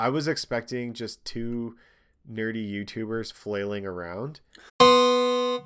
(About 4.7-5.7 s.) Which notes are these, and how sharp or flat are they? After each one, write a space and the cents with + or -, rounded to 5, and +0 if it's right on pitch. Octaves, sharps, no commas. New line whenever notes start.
B3 +0 C6 +0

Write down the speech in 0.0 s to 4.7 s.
I was expecting just two nerdy YouTubers flailing around,